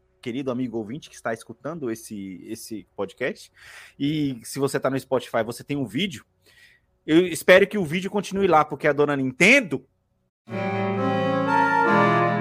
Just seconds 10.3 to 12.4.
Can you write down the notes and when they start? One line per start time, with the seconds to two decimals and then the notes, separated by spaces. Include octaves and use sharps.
10.48 A2 F#3 G3
10.96 E3 C4 C#4
11.47 A#4 A5
11.85 B2 E3 G#3 E4 F4 D5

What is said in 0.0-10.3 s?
querido amigo ouvinte que está escutando esse, esse podcast, e se você está no Spotify, você tem um vídeo. Eu espero que o vídeo continue lá, porque a dona Nintendo,